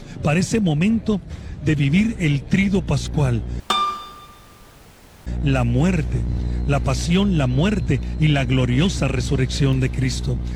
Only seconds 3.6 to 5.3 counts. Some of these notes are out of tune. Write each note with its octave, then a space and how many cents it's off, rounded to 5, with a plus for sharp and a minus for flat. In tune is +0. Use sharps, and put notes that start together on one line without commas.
D6 +25